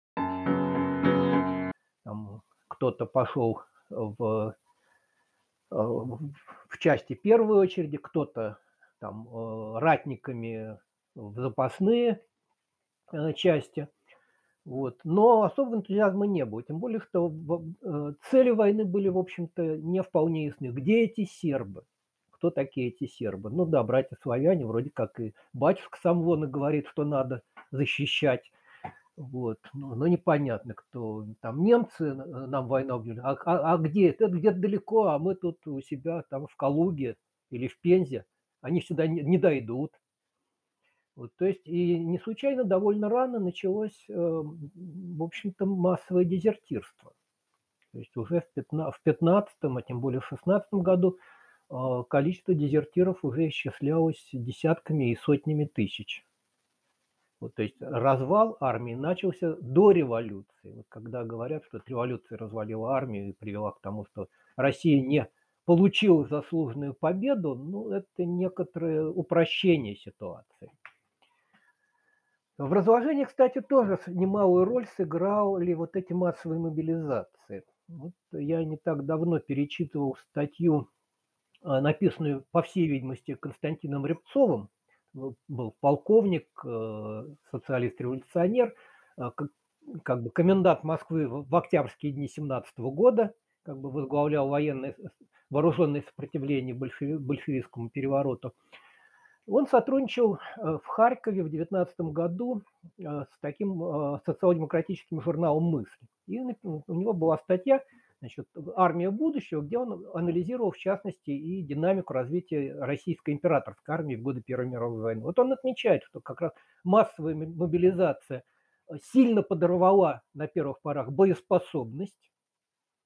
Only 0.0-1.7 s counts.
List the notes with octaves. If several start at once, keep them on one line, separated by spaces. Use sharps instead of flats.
F#2 A5
C#3 F#3 B3
F#2
C#3 F#3 B3
F#2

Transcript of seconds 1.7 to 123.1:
Там кто-то пошел в, э, в части первой очереди, кто-то там э, ратниками в запасные э, части. Вот. Но особого энтузиазма не было. Тем более, что цели войны были, в общем-то, не вполне ясны. Где эти сербы? Кто такие эти сербы? Ну да, братья-славяне, вроде как и батюшка Самвона говорит, что надо защищать. Вот. Но, но непонятно, кто там немцы нам войну объявили. А, а, а где? Это где-то далеко, а мы тут у себя там в Калуге или в Пензе. Они сюда не, не дойдут. Вот, то есть и не случайно довольно рано началось, э, в общем-то, массовое дезертирство. То есть уже в 15, а тем более в 16 году э, количество дезертиров уже исчислялось десятками и сотнями тысяч. Вот, то есть развал армии начался до революции. Вот когда говорят, что революция развалила армию и привела к тому, что Россия не получила заслуженную победу, ну, это некоторое упрощение ситуации. В разложении, кстати, тоже немалую роль сыграли вот эти массовые мобилизации. Вот я не так давно перечитывал статью, а, написанную, по всей видимости, Константином Рябцовым, был полковник, э, социалист-революционер, э, как бы комендант Москвы в октябрьские дни 17 года, как бы возглавлял военное вооруженное сопротивление большевистскому перевороту. Он сотрудничал э, в Харькове в 19 году с таким социал-демократическим журналом «Мысль». И у него была статья значит, «Армия будущего», где он анализировал, в частности, и динамику развития российской императорской армии в годы Первой мировой войны. Вот он отмечает, что как раз массовая мобилизация сильно подорвала на первых порах боеспособность,